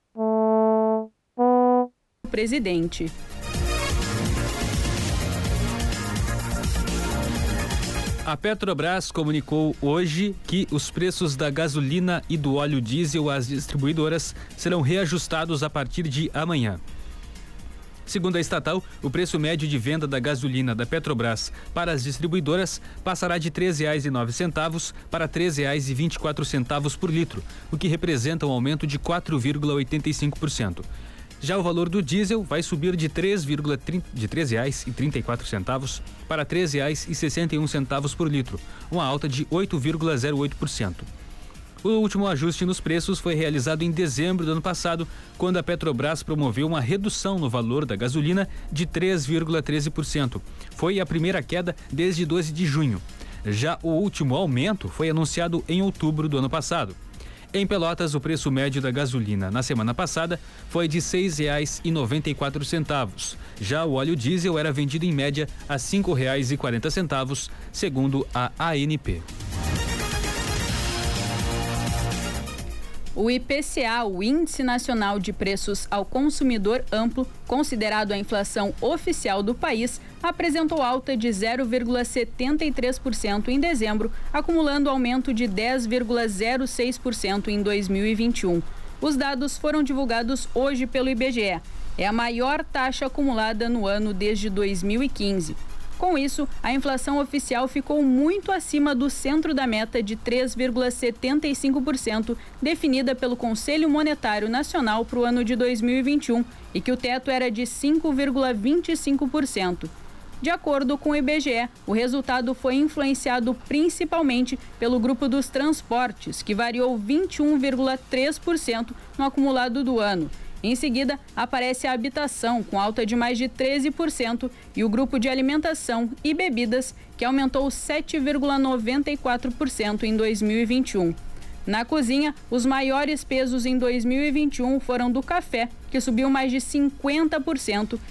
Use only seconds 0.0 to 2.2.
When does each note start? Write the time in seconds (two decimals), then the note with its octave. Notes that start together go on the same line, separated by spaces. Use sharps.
0.18 A3
1.39 B3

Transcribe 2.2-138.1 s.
presidente. A Petrobras comunicou hoje que os preços da gasolina e do óleo diesel às distribuidoras serão reajustados a partir de amanhã. Segundo a estatal, o preço médio de venda da gasolina da Petrobras para as distribuidoras passará de R$ 13,09 para R$ 13,24 por litro, o que representa um aumento de 4,85%. Já o valor do diesel vai subir de R$ de reais e 34 centavos para R$ reais e 61 centavos por litro, uma alta de 8,08%. O último ajuste nos preços foi realizado em dezembro do ano passado, quando a Petrobras promoveu uma redução no valor da gasolina de 3,13%. Foi a primeira queda desde 12 de junho. Já o último aumento foi anunciado em outubro do ano passado. Em Pelotas, o preço médio da gasolina na semana passada foi de R$ 6,94. Já o óleo diesel era vendido em média a R$ 5,40, segundo a ANP. O IPCA, o Índice Nacional de Preços ao Consumidor Amplo, considerado a inflação oficial do país, apresentou alta de 0,73% em dezembro, acumulando aumento de 10,06% em 2021. Os dados foram divulgados hoje pelo IBGE. É a maior taxa acumulada no ano desde 2015. Com isso, a inflação oficial ficou muito acima do centro da meta de 3,75%, definida pelo Conselho Monetário Nacional para o ano de 2021, e que o teto era de 5,25%. De acordo com o IBGE, o resultado foi influenciado principalmente pelo grupo dos transportes, que variou 21,3% no acumulado do ano em seguida, aparece a habitação, com alta de mais de 13%, e o grupo de alimentação e bebidas, que aumentou 7,94% em 2021. Na cozinha, os maiores pesos em 2021 foram do café, que subiu mais de 50%,